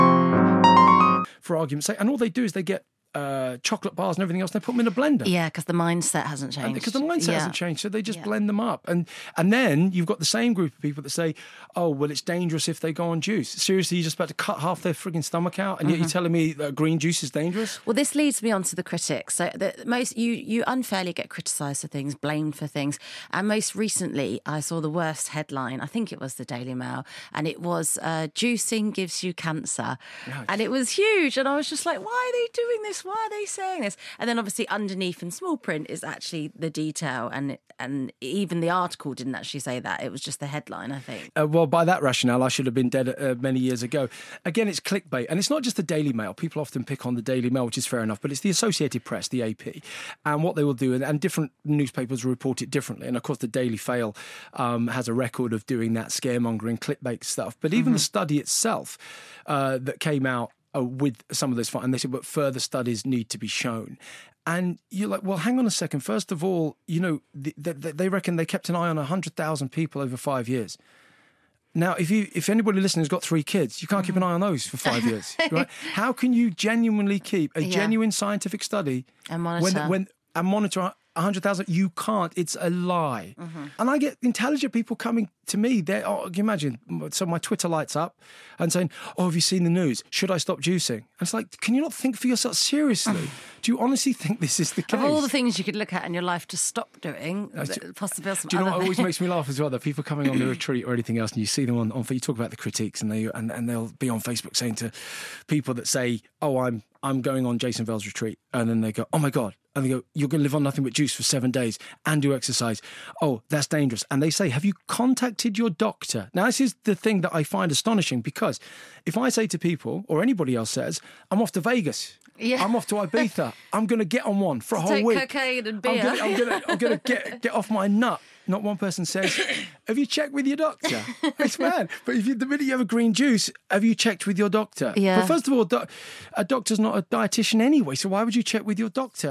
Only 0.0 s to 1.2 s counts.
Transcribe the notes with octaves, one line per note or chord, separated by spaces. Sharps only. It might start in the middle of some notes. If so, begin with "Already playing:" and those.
Already playing: C3 F3 C4 C6 C#6
G#2 F#3 C4
A#5
C6
C#6
D#6